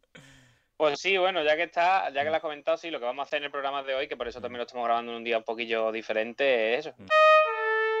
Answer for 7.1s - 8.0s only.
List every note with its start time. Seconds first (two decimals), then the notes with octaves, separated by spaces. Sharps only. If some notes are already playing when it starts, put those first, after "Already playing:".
Already playing: D#5
7.47 A4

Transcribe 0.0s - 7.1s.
Pues sí, bueno, ya que está, ya que lo has comentado, sí, lo que vamos a hacer en el programa de hoy, que por eso también lo estamos grabando en un día un poquillo diferente, es eso, Mm.